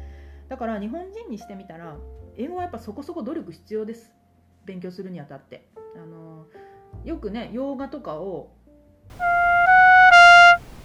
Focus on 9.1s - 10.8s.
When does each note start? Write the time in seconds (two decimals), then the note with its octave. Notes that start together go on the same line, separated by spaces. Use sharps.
9.22 F5
9.67 F#5
10.11 F5